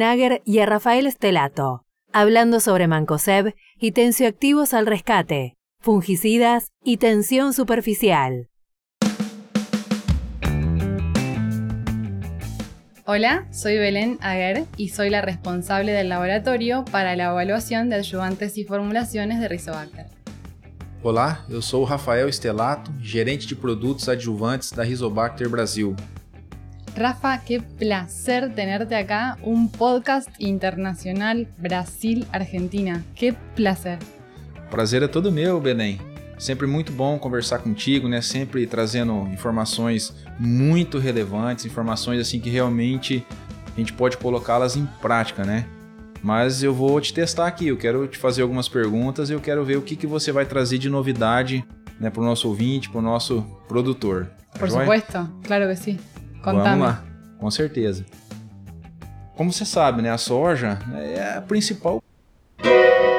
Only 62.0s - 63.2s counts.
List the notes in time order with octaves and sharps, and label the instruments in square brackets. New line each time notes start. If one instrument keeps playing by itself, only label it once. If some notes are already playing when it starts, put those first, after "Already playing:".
[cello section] F#4 B4 D#5 [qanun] C5 E5 D6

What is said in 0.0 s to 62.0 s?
Ager y a Rafael Stelato, hablando sobre mancoseb y tensioactivos al rescate, fungicidas y tensión superficial. Hola, soy Belén Aguer y soy la responsable del laboratorio para la evaluación de ayudantes y formulaciones de Rizobacter. Olá, eu sou Rafael Stelato, gerente de produtos adjuvantes da Rizobacter Brasil. Rafa, qué placer tenerte acá, un podcast internacional Brasil-Argentina. Qué placer. Prazer é todo meu, Belém. Sempre muito bom conversar contigo, né? Sempre trazendo informações muito relevantes, informações assim que realmente a gente pode colocá-las em prática, né? Mas eu vou te testar aqui, eu quero te fazer algumas perguntas e eu quero ver o que, que você vai trazer de novidade né, para o nosso ouvinte, para o nosso produtor. Tá Por supuesto, claro que sim. Contame. Vamos lá, com certeza. Como você sabe, né, a soja é a principal